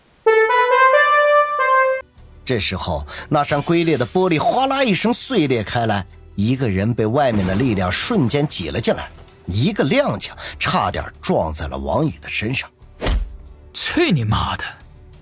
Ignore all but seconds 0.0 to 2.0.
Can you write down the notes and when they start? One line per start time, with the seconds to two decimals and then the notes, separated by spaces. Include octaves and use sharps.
0.26 A4
0.49 B4
0.71 C5
0.93 D5
1.59 C5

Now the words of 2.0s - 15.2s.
这时候，那扇龟裂的玻璃哗啦一声碎裂开来。一个人被外面的力量瞬间挤了进来，一个踉跄，差点撞在了王宇的身上。去你妈的！